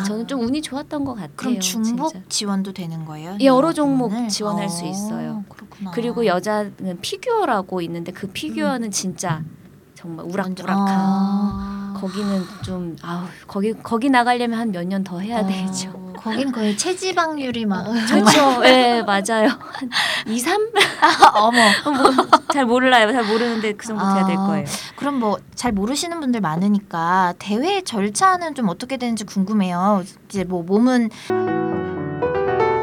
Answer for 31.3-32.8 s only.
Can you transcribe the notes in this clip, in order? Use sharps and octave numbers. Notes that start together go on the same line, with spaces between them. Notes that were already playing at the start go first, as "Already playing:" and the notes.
Already playing: A2 F#4
E3 F#4
F#2
D3
E2 B4
G4
B2 F#4
A4